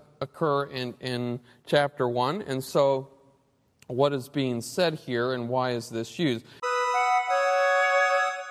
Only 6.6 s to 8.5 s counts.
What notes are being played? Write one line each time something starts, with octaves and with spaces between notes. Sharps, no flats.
B4 B5 D#6 E6
F#5
C#5 F#5 D#6 E6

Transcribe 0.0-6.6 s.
occur in, in chapter 1, and so what is being said here and why is this used?